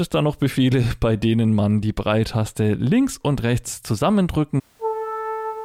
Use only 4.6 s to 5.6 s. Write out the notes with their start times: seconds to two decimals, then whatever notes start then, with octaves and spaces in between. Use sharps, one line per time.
4.83 A4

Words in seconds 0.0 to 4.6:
es dann noch Befehle, bei denen man die Breitaste links und rechts zusammendrücken